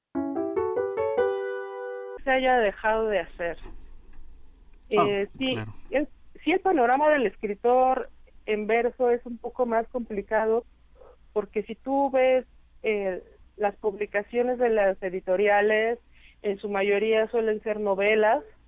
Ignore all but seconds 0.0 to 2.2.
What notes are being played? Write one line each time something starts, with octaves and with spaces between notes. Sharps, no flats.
C#4 E4
E4 G4
F#4 A4
G4 B4
A4 C#5
G4 B4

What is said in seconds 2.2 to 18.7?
se haya dejado de hacer. Ah, eh, sí, el, el panorama del escritor en verso es un poco más complicado, porque si tú ves eh, las publicaciones de las editoriales, en su mayoría suelen ser novelas.